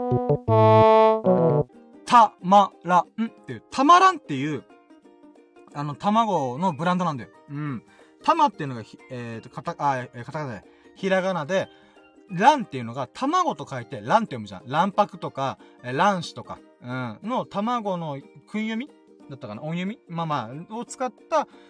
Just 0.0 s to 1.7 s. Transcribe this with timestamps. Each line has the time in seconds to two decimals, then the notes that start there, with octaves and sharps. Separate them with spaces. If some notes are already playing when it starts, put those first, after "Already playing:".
Already playing: B3
0.11 B2
0.29 D3
0.48 A2 A3
1.24 B2 F#3
1.38 E3
1.50 D3